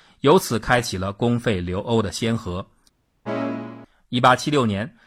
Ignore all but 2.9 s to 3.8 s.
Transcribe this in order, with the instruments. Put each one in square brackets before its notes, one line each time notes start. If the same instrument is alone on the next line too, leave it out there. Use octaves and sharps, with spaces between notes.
[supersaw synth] A#2 G#3 C#4 E4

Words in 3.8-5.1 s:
一八七六年。